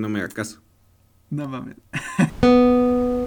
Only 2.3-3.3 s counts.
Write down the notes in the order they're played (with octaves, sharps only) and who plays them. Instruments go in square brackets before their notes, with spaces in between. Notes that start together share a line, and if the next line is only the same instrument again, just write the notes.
[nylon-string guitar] B3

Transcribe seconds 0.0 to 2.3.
no me haga caso. No mames.